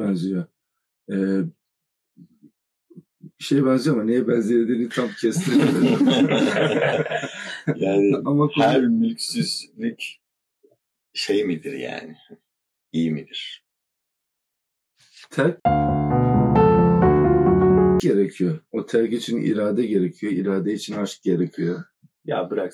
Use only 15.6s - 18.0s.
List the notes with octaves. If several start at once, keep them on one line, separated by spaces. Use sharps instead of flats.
D2 F5
D2
B2
C#2
F2 A4
F2
D2 F#4
D2 F4
F#2 F#4
F#4
F#2
G#4